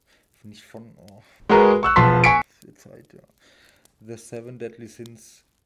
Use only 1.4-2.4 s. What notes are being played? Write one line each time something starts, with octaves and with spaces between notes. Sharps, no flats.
G#3 F#4 G#4 A#4 B4
C#6 E6 F#6
E1 F3 B3 A5 C6 B6
G#5 C#6 B6 C#7 D7